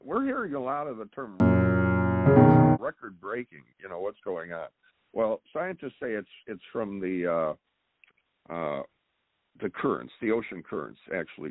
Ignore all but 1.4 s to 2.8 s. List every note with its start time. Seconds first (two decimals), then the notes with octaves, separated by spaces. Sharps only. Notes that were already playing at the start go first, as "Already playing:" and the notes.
Already playing: F#2 A#2
2.26 C#3
2.36 B2 D#3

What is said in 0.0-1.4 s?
we're hearing a lot of the term